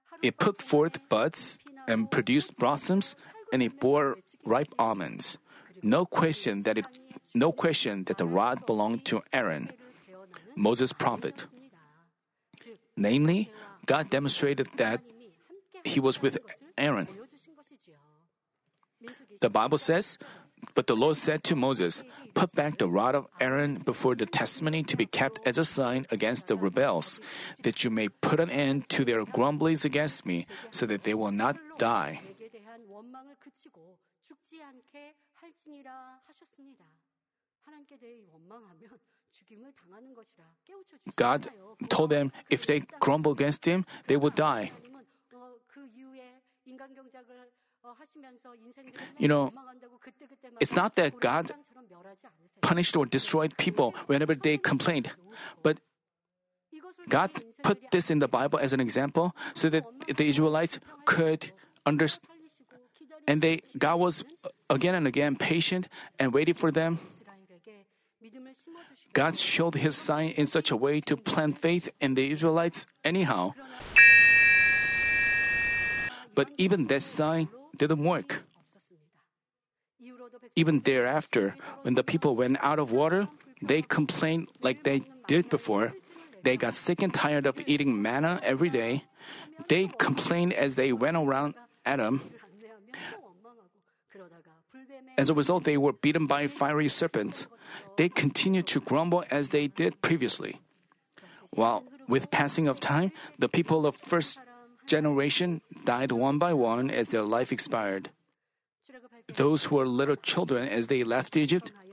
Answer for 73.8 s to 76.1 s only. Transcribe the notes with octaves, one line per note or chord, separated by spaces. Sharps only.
G#6 A#6 D7 E7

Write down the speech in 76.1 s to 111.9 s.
but even that sign didn't work. Even thereafter, when the people went out of water, they complained like they did before. they got sick and tired of eating manna every day. They complained as they went around Edom. As a result, they were beaten by fiery serpents. They continued to grumble as they did previously. While with passing of time, the people of first generation died one by one as their life expired. Those who were little children as they left Egypt